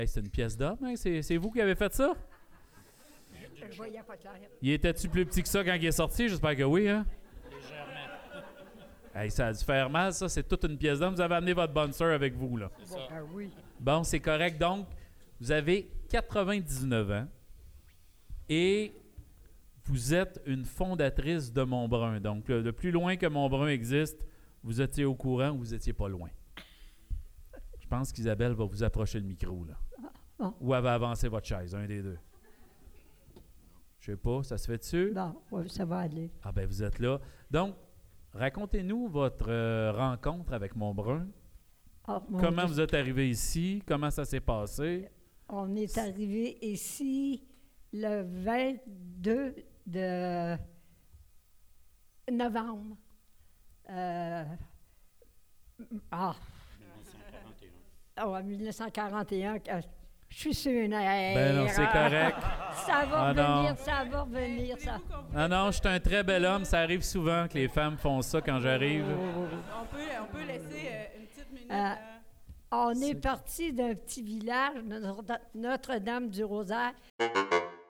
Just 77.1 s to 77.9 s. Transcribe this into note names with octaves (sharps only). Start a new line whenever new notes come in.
A#2
G2
F2